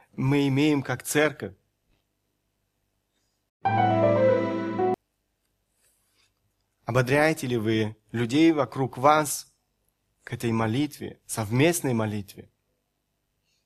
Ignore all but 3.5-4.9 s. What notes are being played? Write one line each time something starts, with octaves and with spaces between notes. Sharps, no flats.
A2 G3 C4 E4 G5
F#5
E5
D5
C5
B4
F#4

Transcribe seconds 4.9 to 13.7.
Ободряете ли вы людей вокруг вас к этой молитве, совместной молитве?